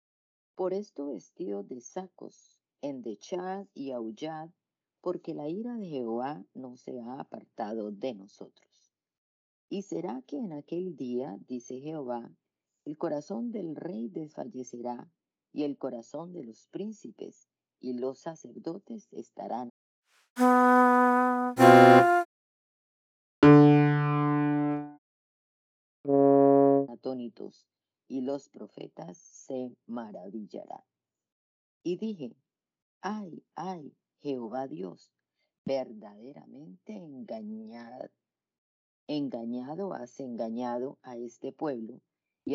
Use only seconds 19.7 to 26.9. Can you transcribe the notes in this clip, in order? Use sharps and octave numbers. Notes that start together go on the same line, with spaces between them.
B3
B2 C4 F4
D3
C#3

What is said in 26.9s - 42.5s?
atónitos y los profetas se maravillarán. Y dije, ay, ay, Jehová Dios, verdaderamente engañado, engañado has engañado a este pueblo y